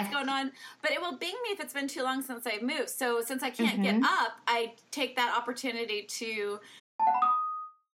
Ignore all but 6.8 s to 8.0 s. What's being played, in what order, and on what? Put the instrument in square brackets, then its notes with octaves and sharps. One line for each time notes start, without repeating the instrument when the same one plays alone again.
[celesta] A5
F#5
B5
D#6